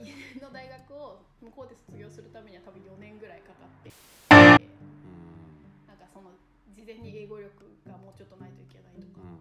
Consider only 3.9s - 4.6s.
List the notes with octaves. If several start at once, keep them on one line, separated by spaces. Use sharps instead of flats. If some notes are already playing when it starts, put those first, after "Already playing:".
A#1 A#2 F3 D4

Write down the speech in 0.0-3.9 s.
2年の大学を向こうで卒業するためには多分4年ぐらいかかって。